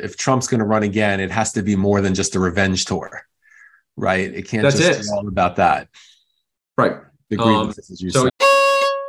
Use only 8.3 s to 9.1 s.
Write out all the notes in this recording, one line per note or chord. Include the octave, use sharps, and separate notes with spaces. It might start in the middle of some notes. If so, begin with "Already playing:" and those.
C#5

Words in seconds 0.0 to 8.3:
"If Trump's going to run again, it has to be more than just a revenge tour, right? It can't That's just it. be all about that." Right. Um, you so said.